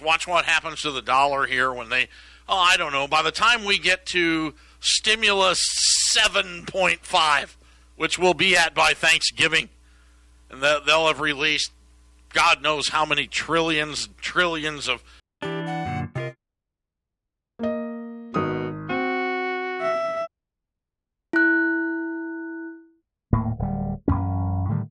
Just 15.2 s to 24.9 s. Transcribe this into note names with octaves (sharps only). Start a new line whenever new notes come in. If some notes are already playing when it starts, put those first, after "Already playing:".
E3 D4 G4
F#5
F#2 A#2 D3
C3 F4 A#4 D#5
A#3 D#5
G#1 B2 D#6
C4 F#4
E5
E4 F#6
D#1 A2 A#3
D1 G3
A1 F#2 B2 C#4
A2 D3 D#3 G3